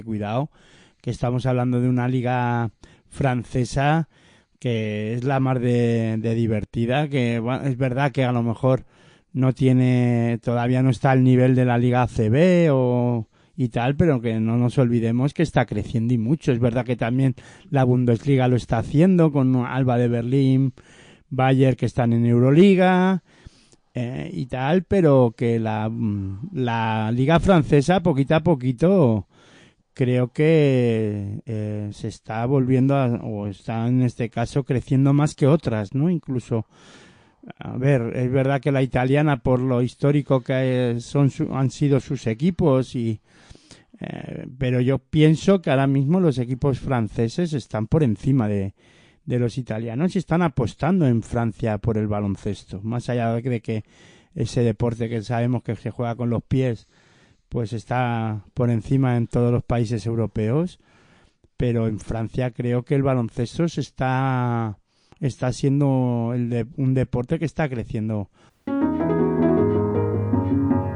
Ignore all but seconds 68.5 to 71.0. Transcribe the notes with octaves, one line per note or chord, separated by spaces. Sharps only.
C#4
E2 D#4
E3 E4
G#4
E2 F#4
E2 E4
F#4
G#2 G#4
G#2
G#2 A#4
G#2
F#2
C#3
F#2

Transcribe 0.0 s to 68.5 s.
cuidado que estamos hablando de una liga francesa que es la más de, de divertida, que bueno, es verdad que a lo mejor no tiene, todavía no está al nivel de la Liga ACB o y tal, pero que no nos olvidemos que está creciendo y mucho. Es verdad que también la Bundesliga lo está haciendo con Alba de Berlín, Bayer que están en Euroliga eh, y tal, pero que la, la Liga Francesa poquito a poquito creo que eh, se está volviendo a, o está en este caso creciendo más que otras, ¿no? Incluso a ver, es verdad que la italiana, por lo histórico que son han sido sus equipos y Eh, pero yo pienso que ahora mismo los equipos franceses están por encima de, de los italianos y están apostando en Francia por el baloncesto. Más allá de que ese deporte que sabemos que se juega con los pies, pues está por encima en todos los países europeos. Pero en Francia creo que el baloncesto se está, está siendo el de, un deporte que está creciendo